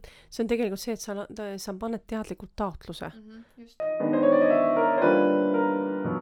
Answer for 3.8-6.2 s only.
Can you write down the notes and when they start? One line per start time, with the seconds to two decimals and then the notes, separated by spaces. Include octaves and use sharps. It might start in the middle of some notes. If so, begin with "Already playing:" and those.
Already playing: D#5
3.99 D#3 G#3 B3 D4
4.13 C5
4.23 C#5
4.32 D5
4.41 D#5
4.50 E5
4.77 A#4
4.98 C5
5.01 D3 G3 A#3 D4 F4 B4
5.54 A#4
6.05 B2 F#3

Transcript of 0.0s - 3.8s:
see on tegelikult see, et sa, sa paned teadlikult taotluse, mm. -hmm, just.